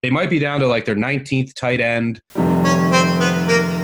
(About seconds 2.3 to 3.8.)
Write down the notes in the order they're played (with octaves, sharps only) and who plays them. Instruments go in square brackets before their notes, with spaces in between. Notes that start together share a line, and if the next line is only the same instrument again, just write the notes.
[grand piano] F1 F2 C3 D#3 G3
[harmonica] C#4 C#5
C4 C5
B3 B4
A#3 A#4